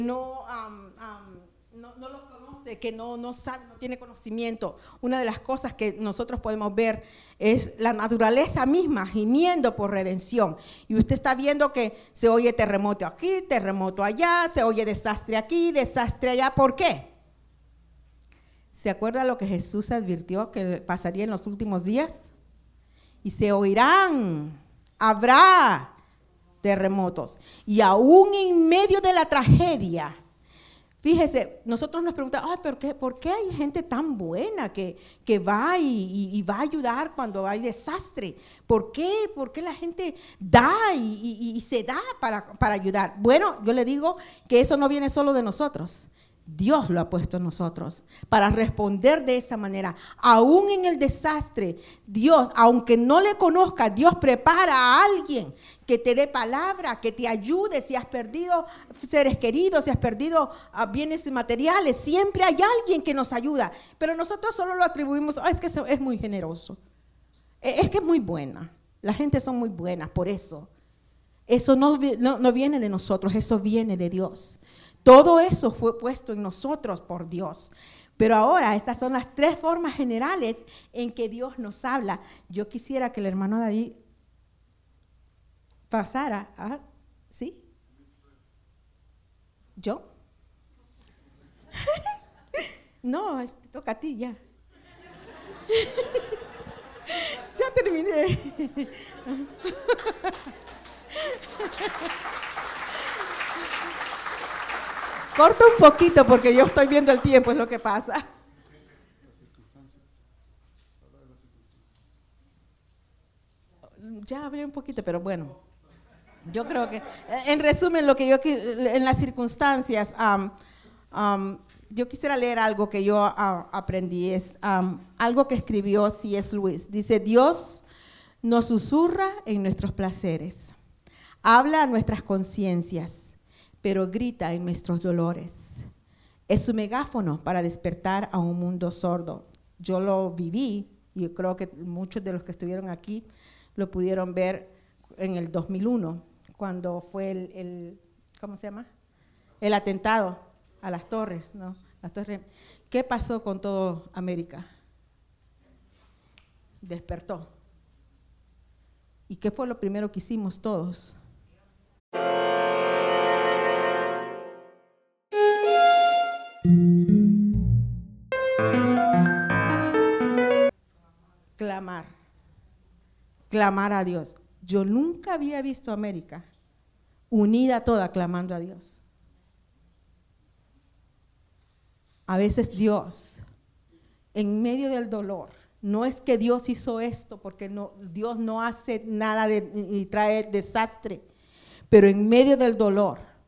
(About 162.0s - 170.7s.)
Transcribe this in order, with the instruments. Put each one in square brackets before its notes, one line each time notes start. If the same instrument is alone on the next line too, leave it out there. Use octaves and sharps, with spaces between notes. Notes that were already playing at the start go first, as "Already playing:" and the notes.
[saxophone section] C3 F3 F#3 A3 A#3
[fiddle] G#4
F5
[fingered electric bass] F3
G#3
A#1
[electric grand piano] C5
A2
B3
F5
F3
G6
A1
D#4
A4
B3
B4
C#5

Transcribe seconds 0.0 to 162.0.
no, no, que no, no sabe, no tiene conocimiento, una de las cosas que nosotros podemos ver es la naturaleza misma gimiendo por redención. Y usted está viendo que se oye terremoto aquí, terremoto allá, se oye desastre aquí, desastre allá. ¿Por qué? ¿Se acuerda lo que Jesús advirtió que pasaría en los últimos días? Y se oirán, habrá terremotos. Y aún en medio de la tragedia, Fíjese, nosotros nos preguntamos, ¿pero qué, ¿por qué hay gente tan buena que, que va y, va a ayudar cuando hay desastre? ¿Por qué? ¿Por qué la gente da y, se da para, para ayudar? Bueno, yo le digo que eso no viene solo de nosotros. Dios lo ha puesto en nosotros para responder de esa manera. Aún en el desastre, Dios, aunque no le conozca, Dios prepara a alguien que te dé palabra, que te ayude si has perdido seres queridos, si has perdido ah, bienes materiales. Siempre hay alguien que nos ayuda, pero nosotros solo lo atribuimos, es que es muy generoso, e, es que es muy buena. La gente son muy buenas, por eso. Eso no, no viene de nosotros, eso viene de Dios. Todo eso fue puesto en nosotros por Dios. Pero ahora estas son las tres formas generales en que Dios nos habla. Yo quisiera que el hermano David pasara a, ¿sí? ¿Yo? no, toca a ti ya. ya terminé. Corta un poquito porque yo estoy viendo el tiempo, es lo que pasa. Ya hablé un poquito, pero bueno. Yo creo que, en resumen, lo que yo, en las circunstancias, yo quisiera leer algo que yo aprendí, es algo que escribió C.S. Lewis. Dice, Dios nos susurra en nuestros placeres, habla a nuestras conciencias, pero grita en nuestros dolores. Es su megáfono para despertar a un mundo sordo. Yo lo viví y creo que muchos de los que estuvieron aquí lo pudieron ver en el 2001 cuando fue el, ¿cómo se llama? El atentado a las torres, ¿no? Las torres. ¿Qué pasó con toda América? Despertó. ¿Y qué fue lo primero que hicimos todos?